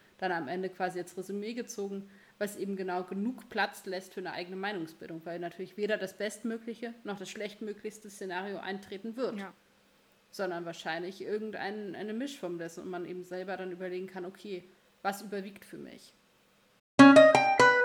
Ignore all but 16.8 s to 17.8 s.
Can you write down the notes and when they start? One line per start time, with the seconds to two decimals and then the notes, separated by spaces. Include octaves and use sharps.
16.99 C#4
17.16 D#5
17.35 G5
17.59 B4